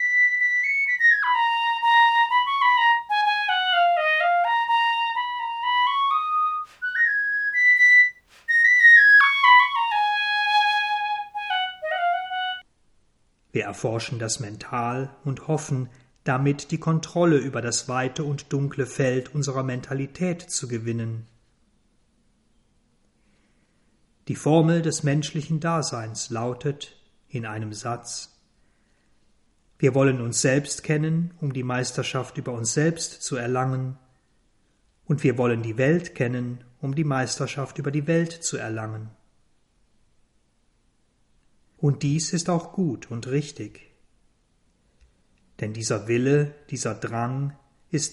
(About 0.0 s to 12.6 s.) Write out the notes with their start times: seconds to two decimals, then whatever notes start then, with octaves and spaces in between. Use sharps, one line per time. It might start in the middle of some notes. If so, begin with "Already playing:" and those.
Already playing: B6
0.40 B6
0.64 C#7
0.88 B6
0.99 A#6
1.11 G#6
1.23 B5
1.35 A#5
1.83 A#5
2.30 B5
2.46 C#6
2.62 B5
2.78 A#5
3.10 G#5
3.25 G#5
3.49 F#5
3.73 F5
3.97 D#5
4.20 F5
4.44 A#5
4.68 A#5
5.16 B5
5.39 A#5
5.63 B5
5.87 C#6
6.11 D#6
6.82 F#6
6.96 A#6
7.06 G#6
7.54 B6
7.77 B6
8.49 A#6
8.65 B6
8.80 A#6
8.97 G#6
9.21 C#6
9.44 B5
9.60 C#6
9.75 A#5
9.92 G#5
11.35 G#5
11.50 F#5
11.82 D#5
11.91 F#5
11.98 F5
12.13 F#5
12.29 F#5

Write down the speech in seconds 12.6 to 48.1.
Wir erforschen das Mental und hoffen, damit die Kontrolle über das weite und dunkle Feld unserer Mentalität zu gewinnen. Die Formel des menschlichen Daseins lautet in einem Satz Wir wollen uns selbst kennen, um die Meisterschaft über uns selbst zu erlangen, und wir wollen die Welt kennen, um die Meisterschaft über die Welt zu erlangen. Und dies ist auch gut und richtig. Denn dieser Wille, dieser Drang ist